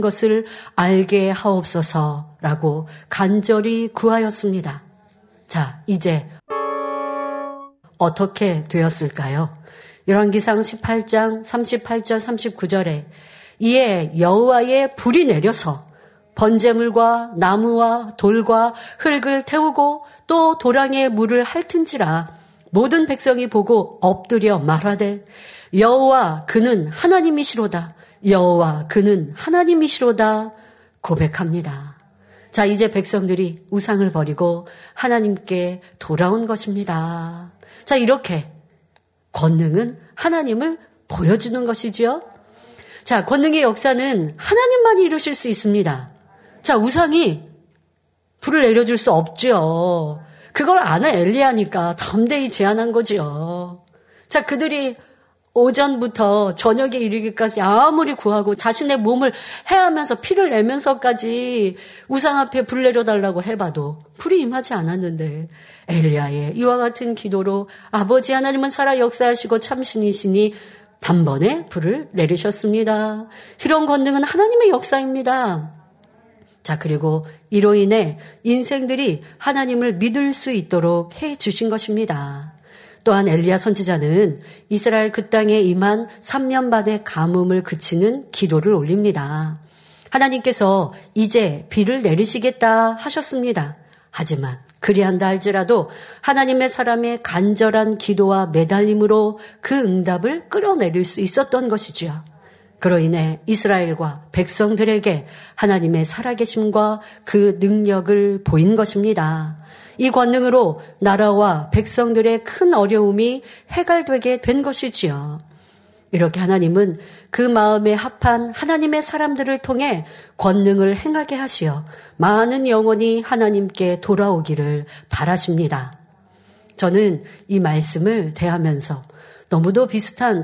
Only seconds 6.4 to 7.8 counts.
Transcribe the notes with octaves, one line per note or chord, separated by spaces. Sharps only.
C#4 G#4 A4 D5 C#6